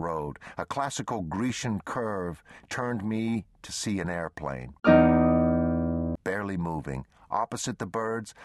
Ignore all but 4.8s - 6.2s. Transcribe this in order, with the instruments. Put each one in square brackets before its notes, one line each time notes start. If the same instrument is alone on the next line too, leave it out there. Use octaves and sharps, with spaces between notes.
[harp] E2 D#4 D#5 D6 F6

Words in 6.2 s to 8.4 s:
barely moving, opposite the birds,